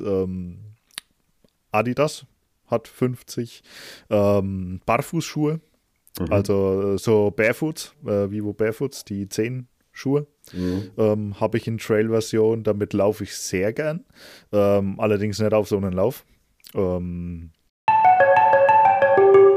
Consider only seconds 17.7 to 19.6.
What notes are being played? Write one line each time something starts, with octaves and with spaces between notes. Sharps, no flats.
A5
F#5
C#5
A5
C#5
A5
G5
C#5
G4
G4